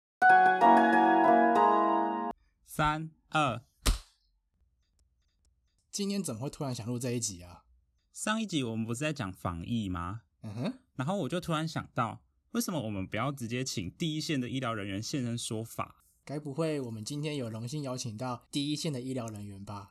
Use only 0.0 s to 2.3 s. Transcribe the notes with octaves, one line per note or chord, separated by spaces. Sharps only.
F#5
F#3 G#5
G#5
A#3 C#4 E4 A#5
G#5
F#3 G#5
A#3 C#4 E4
G#3 A#5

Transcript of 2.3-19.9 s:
三二。今天怎么会突然想录这一集啊？上一集我们不是在讲防疫吗？嗯哼，然后我就突然想到，为什么我们不要直接请第一线的医疗人员现身说法？该不会我们今天有荣幸邀请到第一线的医疗人员吧？